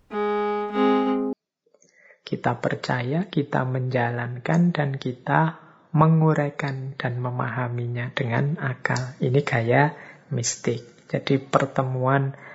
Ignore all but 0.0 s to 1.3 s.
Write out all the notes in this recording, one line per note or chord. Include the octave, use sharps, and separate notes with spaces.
G#3
G#3 C4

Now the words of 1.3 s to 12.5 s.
Kita percaya, kita menjalankan, dan kita menguraikan dan memahaminya dengan akal. Ini gaya mistik. Jadi pertemuan